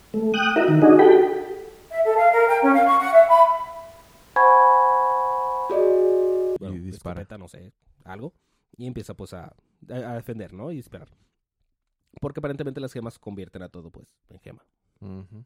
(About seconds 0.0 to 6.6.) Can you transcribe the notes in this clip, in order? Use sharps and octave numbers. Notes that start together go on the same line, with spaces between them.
A3
G5 D#6 F#6
E4 F#4 A#4 D#5 E5
D#3
D4 D#4 F#4 G#4 D#5
F#4 G4 A4 G5 B5
E5
A4
F5
A#4
G5
C#4
F5
C#6
F#5
E5
B5
C5 F#5 G#5 B5 C#6 G#6
F#4 G#4 D5 D#5